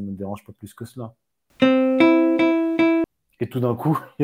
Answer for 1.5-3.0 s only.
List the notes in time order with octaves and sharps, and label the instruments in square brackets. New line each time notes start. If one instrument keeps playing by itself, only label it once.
[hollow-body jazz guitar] C4
E4
E4
E4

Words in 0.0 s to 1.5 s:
me dérange pas plus que cela.